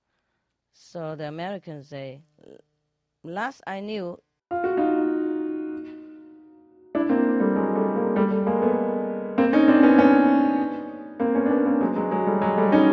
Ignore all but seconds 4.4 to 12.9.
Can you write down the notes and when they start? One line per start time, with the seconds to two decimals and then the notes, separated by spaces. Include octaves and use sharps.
4.51 F4
4.64 F#4
4.77 D#4 F4
6.95 D4 E4
7.09 A#3 C4
7.40 G3 A3
7.56 F#3 G#3
7.75 G3 A3
7.96 G#3 A#3
8.16 G3 A3
8.31 G3 A3
8.46 G#3 A#3
8.61 A3 B3
9.38 A#3 C4
9.53 C#4 D#4
9.68 C4 D4
9.83 B3 C#4
9.98 B3 C#4
11.20 A#3 C4
11.35 B3 C#4
11.46 D4
11.50 B3 C#4
11.66 A#3 C4
11.81 F#3 G#3
11.96 F#3 G#3
12.11 F#3 G#3
12.27 G3 A3
12.41 F#3 G#3
12.57 G3 A3
12.72 C#4 D#4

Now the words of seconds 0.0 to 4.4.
So the Americans say, last I knew,